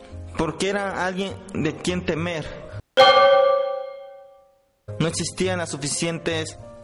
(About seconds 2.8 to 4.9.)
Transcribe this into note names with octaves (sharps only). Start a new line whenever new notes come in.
C5 C#5 G5 D6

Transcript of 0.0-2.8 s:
porque era alguien de quien temer.